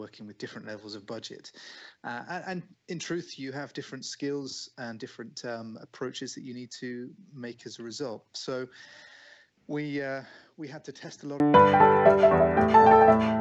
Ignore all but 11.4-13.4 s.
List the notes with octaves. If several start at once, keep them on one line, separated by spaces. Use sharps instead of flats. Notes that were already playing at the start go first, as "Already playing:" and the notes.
Already playing: D3
G2 B4 B5
G5
G3 A4 A5
G3 E5
E5
E2
E5
A2 G4 G5
A4 A5
A2 G5
A4 A5
G5
A2 E5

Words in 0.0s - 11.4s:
working with different levels of budget, uh, and, in truth, you have different skills and different um, approaches that you need to make as a result. So. We uh, we had to test a lot